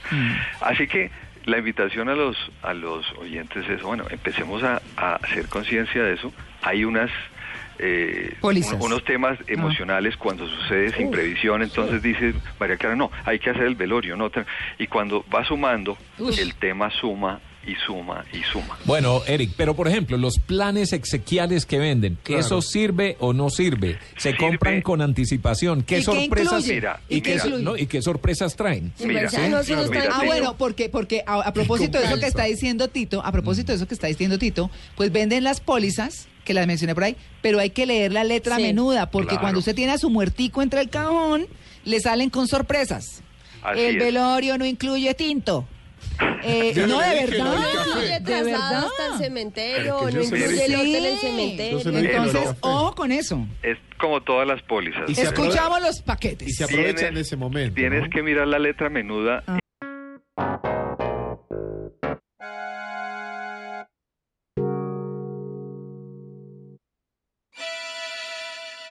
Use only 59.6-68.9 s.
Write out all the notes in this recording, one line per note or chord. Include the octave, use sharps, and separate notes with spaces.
C#4
F#2 A#2 C#3 F#3 G3 B3
C#2 G#2 B2 F#3 D#4 C5
B1 A#2 G#4 D5 D#5
G#1
D2 E3 C4 C#4 A4 A#4
G#3 F5 F#5 G#5 F#6
C#3 G3 F#4 G#4 A#4
E5 B5 F6 F#6 A6 D7